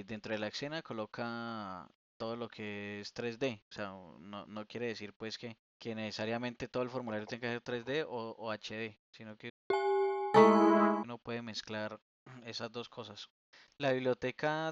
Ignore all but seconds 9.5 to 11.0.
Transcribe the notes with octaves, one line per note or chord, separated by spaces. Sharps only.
G4 G#5
G#3 A3 D#4 E4 A4 G#5 C#6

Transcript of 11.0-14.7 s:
uno puede mezclar esas dos cosas. La biblioteca